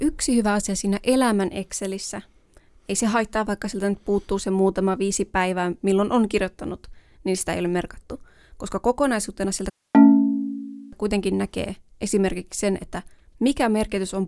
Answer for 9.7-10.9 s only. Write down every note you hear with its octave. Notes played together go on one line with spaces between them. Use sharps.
A3 C#4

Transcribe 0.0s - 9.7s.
yksi hyvä asia siinä elämän Excelissä ei se haittaa, vaikka siltä nyt puuttuu se muutama viisi päivää, milloin on kirjoittanut, niin sitä ei ole merkattu. Koska kokonaisuutena sieltä